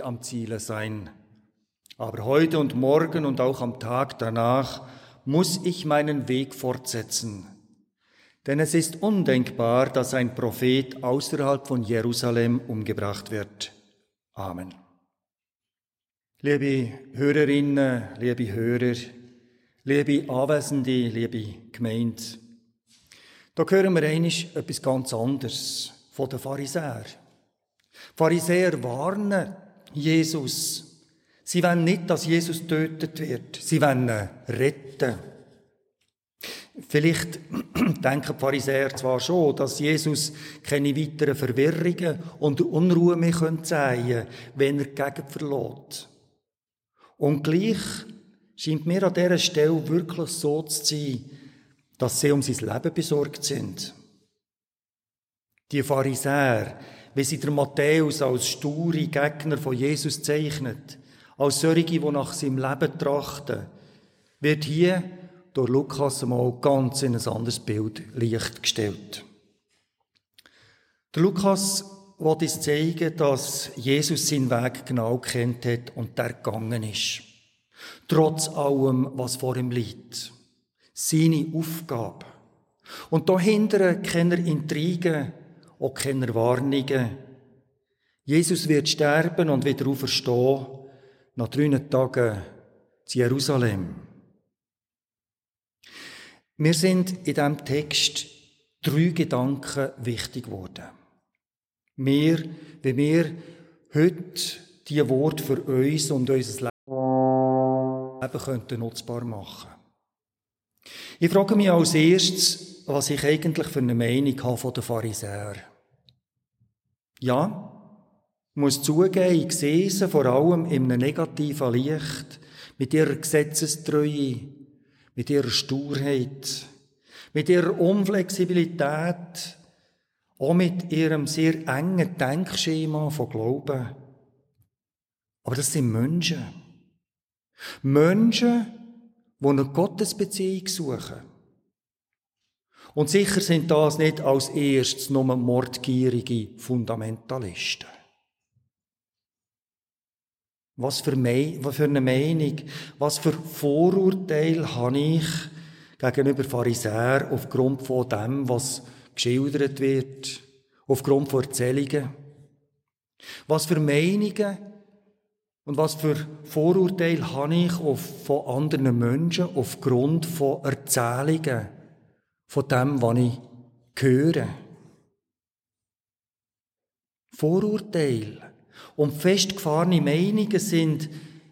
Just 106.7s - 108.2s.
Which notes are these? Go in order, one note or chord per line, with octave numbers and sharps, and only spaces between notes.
C3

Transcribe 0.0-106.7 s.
am Ziele sein. Aber heute und morgen und auch am Tag danach muss ich meinen Weg fortsetzen. Denn es ist undenkbar, dass ein Prophet außerhalb von Jerusalem umgebracht wird. Amen. Liebe Hörerinnen, liebe Hörer, liebe Anwesende, liebe Gemeinde, Da hören wir einisch etwas ganz anderes von den Pharisäern. Pharisäer warnen Jesus. Sie wollen nicht, dass Jesus tötet wird. Sie wollen retten. Vielleicht denken die Pharisäer zwar schon, dass Jesus keine weiteren Verwirrungen und Unruhe mehr zeigen könnte, wenn er die Gegend verlässt. Und gleich scheint mir an dieser Stelle wirklich so zu sein, dass sie um sein Leben besorgt sind. Die Pharisäer, wie sie der Matthäus als sture Gegner von Jesus zeichnet, als solche, die nach seinem Leben trachten, wird hier durch Lukas einmal ganz in ein anderes Bild Licht gestellt. Der Lukas will uns zeigen, dass Jesus seinen Weg genau kennt hat und der gegangen ist. Trotz allem, was vor ihm liegt. Seine Aufgabe. Und dahinter keine Intrigen, auch keine Warnungen. Jesus wird sterben und wieder auferstehen, nach drei Tagen zu Jerusalem. Mir sind in diesem Text drei Gedanken wichtig geworden. Wir, wie wir heute die Worte für uns und unser